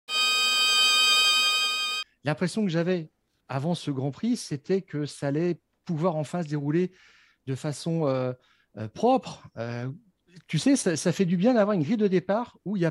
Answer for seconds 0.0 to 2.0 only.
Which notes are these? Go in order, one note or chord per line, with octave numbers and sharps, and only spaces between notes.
D#6 G6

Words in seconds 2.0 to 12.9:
l'impression que j'avais avant ce Grand Prix, c'était que ça allait pouvoir enfin se dérouler de façon propre. Euh, tu sais, ça, fait du bien d'avoir une grille de départ où il n'y a